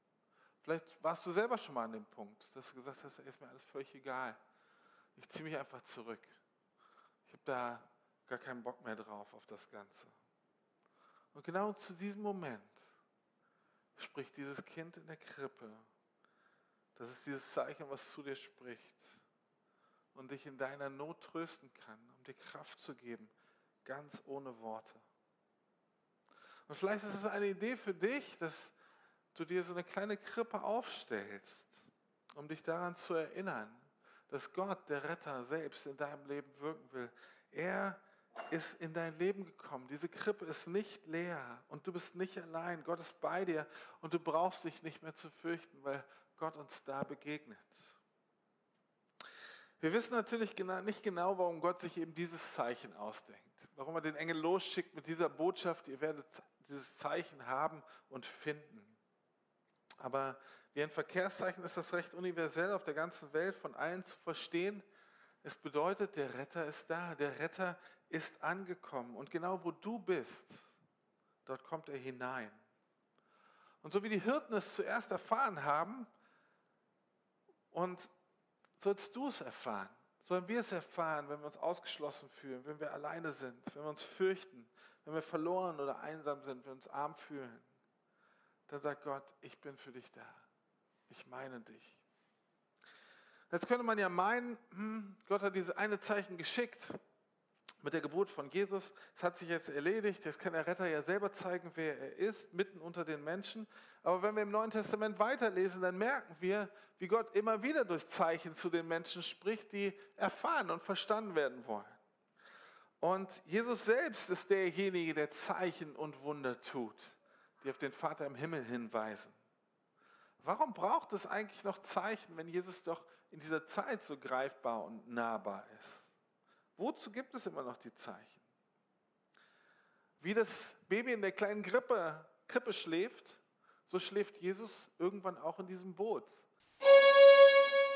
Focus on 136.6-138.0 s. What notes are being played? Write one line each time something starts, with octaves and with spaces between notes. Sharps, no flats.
C#5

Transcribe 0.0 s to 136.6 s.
Vielleicht warst du selber schon mal an dem Punkt, dass du gesagt hast, ist mir alles völlig egal. Ich ziehe mich einfach zurück. Ich habe da gar keinen Bock mehr drauf auf das Ganze. Und genau zu diesem Moment spricht dieses Kind in der Krippe. Das ist dieses Zeichen, was zu dir spricht und dich in deiner Not trösten kann, um dir Kraft zu geben, ganz ohne Worte. Und vielleicht ist es eine Idee für dich, dass du dir so eine kleine Krippe aufstellst, um dich daran zu erinnern, dass Gott, der Retter, selbst in deinem Leben wirken will. Er ist in dein Leben gekommen. Diese Krippe ist nicht leer und du bist nicht allein. Gott ist bei dir und du brauchst dich nicht mehr zu fürchten, weil Gott uns da begegnet. Wir wissen natürlich nicht genau, warum Gott sich eben dieses Zeichen ausdenkt. Warum er den Engel losschickt mit dieser Botschaft, ihr werdet dieses Zeichen haben und finden. Aber wie ein Verkehrszeichen ist das recht universell auf der ganzen Welt von allen zu verstehen. Es bedeutet, der Retter ist da, der Retter ist angekommen. Und genau wo du bist, dort kommt er hinein. Und so wie die Hirten es zuerst erfahren haben, und sollst du es erfahren, sollen wir es erfahren, wenn wir uns ausgeschlossen fühlen, wenn wir alleine sind, wenn wir uns fürchten, wenn wir verloren oder einsam sind, wenn wir uns arm fühlen dann sagt Gott, ich bin für dich da. Ich meine dich. Jetzt könnte man ja meinen, hm, Gott hat dieses eine Zeichen geschickt mit der Geburt von Jesus. Es hat sich jetzt erledigt. Jetzt kann der Retter ja selber zeigen, wer er ist, mitten unter den Menschen. Aber wenn wir im Neuen Testament weiterlesen, dann merken wir, wie Gott immer wieder durch Zeichen zu den Menschen spricht, die erfahren und verstanden werden wollen. Und Jesus selbst ist derjenige, der Zeichen und Wunder tut die auf den Vater im Himmel hinweisen. Warum braucht es eigentlich noch Zeichen, wenn Jesus doch in dieser Zeit so greifbar und nahbar ist? Wozu gibt es immer noch die Zeichen? Wie das Baby in der kleinen Grippe, Krippe schläft, so schläft Jesus irgendwann auch in diesem Boot,